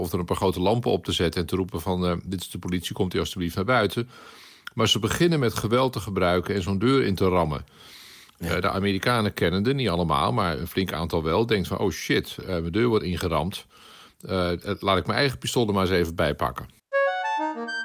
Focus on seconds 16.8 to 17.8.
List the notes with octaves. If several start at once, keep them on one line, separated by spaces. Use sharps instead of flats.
C#5
F#5
A5
D#4
A#3
G6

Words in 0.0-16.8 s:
of er een paar grote lampen op te zetten... en te roepen van, uh, dit is de politie, komt u alstublieft naar buiten... Maar ze beginnen met geweld te gebruiken en zo'n deur in te rammen. Ja. De Amerikanen kennende, niet allemaal, maar een flink aantal wel... denkt van, oh shit, mijn deur wordt ingeramd. Uh, laat ik mijn eigen pistool er maar eens even bij pakken.